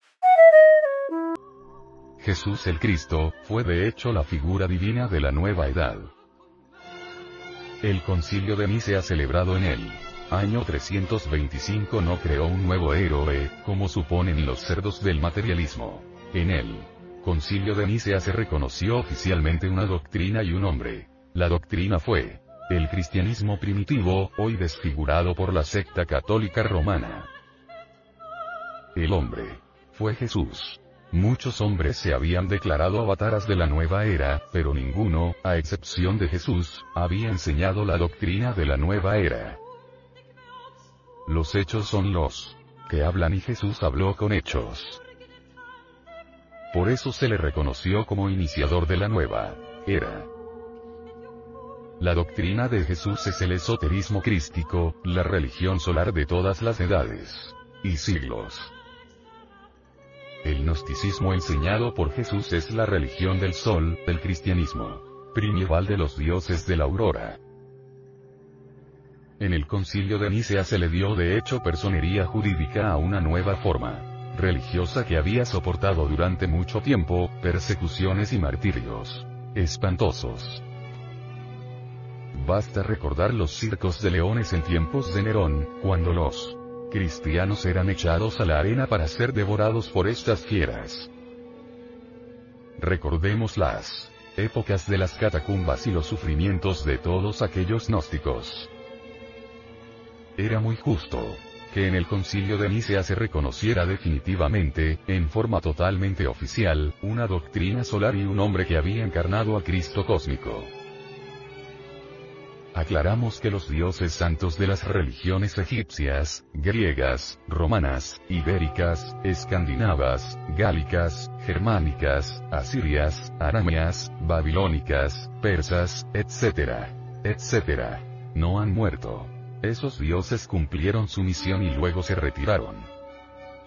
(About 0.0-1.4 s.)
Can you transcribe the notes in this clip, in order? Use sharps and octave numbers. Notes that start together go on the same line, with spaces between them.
F#5
E5
D#5
D#5
C#5
E4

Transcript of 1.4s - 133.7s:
Jesús el Cristo, fue de hecho la figura divina de la nueva edad. El concilio de Nicea celebrado en el año 325 no creó un nuevo héroe, como suponen los cerdos del materialismo. En el concilio de Nicea se reconoció oficialmente una doctrina y un hombre. La doctrina fue el cristianismo primitivo, hoy desfigurado por la secta católica romana. El hombre fue Jesús. Muchos hombres se habían declarado avataras de la nueva era, pero ninguno, a excepción de Jesús, había enseñado la doctrina de la nueva era. Los hechos son los que hablan y Jesús habló con hechos. Por eso se le reconoció como iniciador de la nueva era. La doctrina de Jesús es el esoterismo crístico, la religión solar de todas las edades y siglos. El gnosticismo enseñado por Jesús es la religión del sol, del cristianismo. Primeval de los dioses de la aurora. En el concilio de Nicea se le dio de hecho personería jurídica a una nueva forma religiosa que había soportado durante mucho tiempo, persecuciones y martirios espantosos. Basta recordar los circos de leones en tiempos de Nerón, cuando los cristianos eran echados a la arena para ser devorados por estas fieras. Recordemos las épocas de las catacumbas y los sufrimientos de todos aquellos gnósticos. Era muy justo que en el concilio de Nicea se reconociera definitivamente, en forma totalmente oficial, una doctrina solar y un hombre que había encarnado al Cristo cósmico. Aclaramos que los dioses santos de las religiones egipcias, griegas, romanas, ibéricas, escandinavas, gálicas, germánicas, asirias, arameas, babilónicas, persas, etc. etc. No han muerto. Esos dioses cumplieron su misión y luego se retiraron.